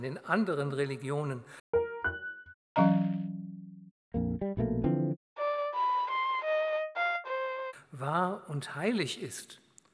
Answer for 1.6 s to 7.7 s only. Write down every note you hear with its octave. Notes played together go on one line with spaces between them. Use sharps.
A#4
F#6
E3 F#3 C#4 D#5 A#5
A#1 F2 A#3
G3
A#1 B2 A3 A#3
D3 E3 F3 C4
D5
B5
C6
D#5
F5
C5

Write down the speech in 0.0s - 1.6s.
den anderen Religionen